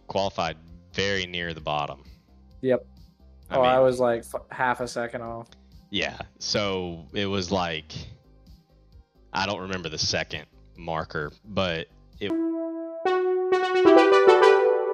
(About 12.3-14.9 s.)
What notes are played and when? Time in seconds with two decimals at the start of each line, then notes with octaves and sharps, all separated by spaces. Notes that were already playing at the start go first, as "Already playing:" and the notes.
Already playing: E4
13.05 F#4
13.52 F#4
13.63 F#4
13.74 F#4
13.85 E4 G4
13.96 G4 B4
14.12 B4 D5
14.27 F#4 A4
14.41 G4 B4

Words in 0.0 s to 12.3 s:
qualified very near the bottom. Yep. I oh, I was like f- half a second off. Yeah. So it was like I don't remember the second marker, but it